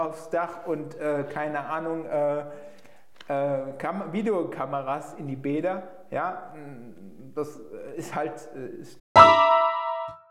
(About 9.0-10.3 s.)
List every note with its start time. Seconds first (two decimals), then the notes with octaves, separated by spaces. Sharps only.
9.16 E5 A#5 B5 D6 E6